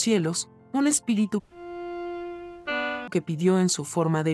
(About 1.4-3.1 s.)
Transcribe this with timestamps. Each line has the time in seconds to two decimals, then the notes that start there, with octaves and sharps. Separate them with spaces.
1.54 F4
2.67 B3 D4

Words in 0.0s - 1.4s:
cielos un espíritu